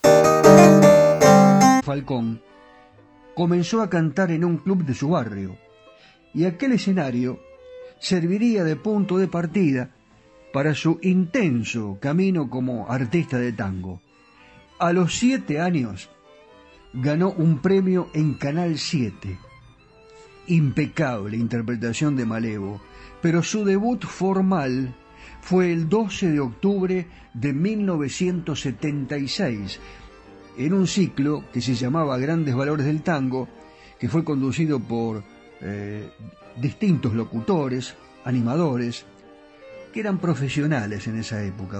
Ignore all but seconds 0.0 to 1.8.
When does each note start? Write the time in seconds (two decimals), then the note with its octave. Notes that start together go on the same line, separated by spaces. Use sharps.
0.04 D#2 D4
0.24 D#4
0.44 D3 G3 D#4
0.57 F4
0.63 D#4
0.82 D#2 D4
1.21 D3 G3 C4
1.61 C4